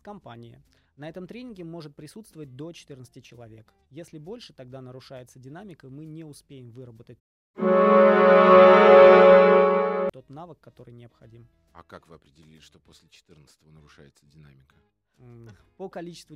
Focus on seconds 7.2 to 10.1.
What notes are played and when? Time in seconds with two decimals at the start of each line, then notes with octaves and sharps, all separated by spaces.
7.59 F#3 G#3 A4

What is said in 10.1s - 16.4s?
тот навык, который необходим. А как вы определили, что после 14 нарушается динамика? По количеству